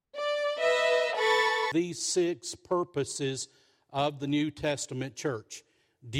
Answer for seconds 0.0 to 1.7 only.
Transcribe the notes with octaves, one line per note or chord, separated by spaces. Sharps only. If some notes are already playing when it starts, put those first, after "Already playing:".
D5
B4 D#5 E5
A4 B4 B5 C#6 A6